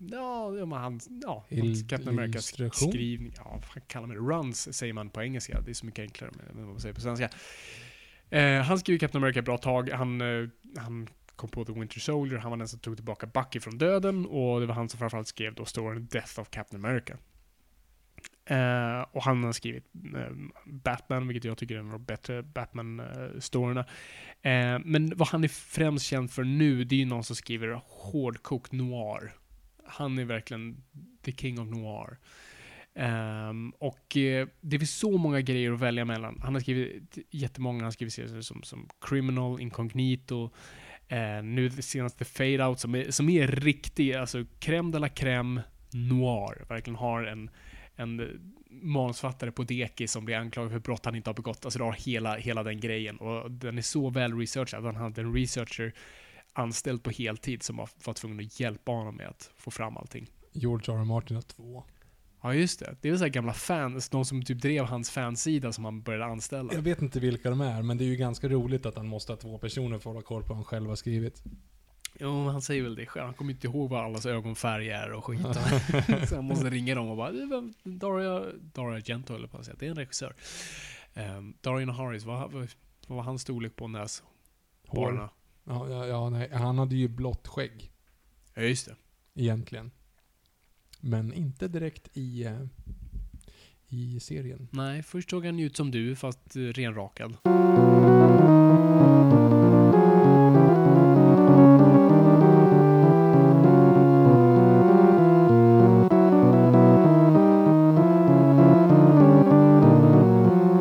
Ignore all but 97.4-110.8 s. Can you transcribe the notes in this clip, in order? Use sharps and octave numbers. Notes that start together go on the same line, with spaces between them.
F#3 F4
B2
F4
F#3 F#4
E4
F4
D#3
D#4
E3
C#3
A#2 D4
D4
F3
D4
F#3 G#4
C#3
E3 G4
F4
F#4
C#3
F4
F#3 D#4
D4
C#3
C#4
G3 D4
C#4
D#3 D4
D4
F#3 G4
D3
E3
C#3
F#3 F4
C#3
B2
F#3
G3
E3
A#2
F#3
F#3 E4
D4
B2
E4
F#3 E4
D#3
G3 D#4
D#3
F3 E4
C#3
F3 E4
D3 D#4
D4
G3 C#4
C#4
D3 D4
A#2 D#4
D#4
F#3
F3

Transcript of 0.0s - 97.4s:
Ja, ja, men han, ja, hans Captain America illustration? skrivning. Ja, vad kallar man det? Runs säger man på engelska. Det är så mycket enklare med vad man säger på svenska. Eh, han skrev Captain America ett bra tag. Han, eh, han kom på The Winter Soldier. Han var den som tog tillbaka Bucky från döden. Och det var han som framförallt skrev då storyn Death of Captain America. Uh, och han har skrivit uh, Batman, vilket jag tycker är en av de bättre Batman-storyna. Eh, uh, men vad han är främst känd för nu, det är ju någon som skriver hårdkokt noir. Han är verkligen the king of noir. Um, och eh, det finns så många grejer att välja mellan. Han har skrivit jättemånga, han har skrivit serier som, som Criminal, Incognito, eh, nu senaste Fade Out som är, som är riktig, alltså crème de la crème noir. Verkligen har en, en manusförfattare på deki som blir anklagad för brott han inte har begått. Alltså det har hela, hela den grejen. Och den är så väl researchad. Han hade en researcher anställd på heltid som var, var tvungen att hjälpa honom med att få fram allting. George R. R. Martin har två. Ja, just det. Det är väl så här gamla fans, de som typ drev hans fansida som han började anställa. Jag vet inte vilka de är, men det är ju ganska roligt att han måste ha två personer för att hålla koll på vad han själv har skrivit. Jo, han säger väl det själv. Han kommer inte ihåg vad allas ögonfärg är och skit. så han måste ringa dem och bara "Du, vem- Daria, Daria Gento eller på att säga. Det är en regissör. Um, Darian Harris, vad, vad, vad var hans storlek på? Hår. Ja, ja, ja, nej. Han hade ju blått skägg, Ja, just det. egentligen. Men inte direkt i, eh, i serien. Nej, först såg han ut som du, fast eh, renrakad.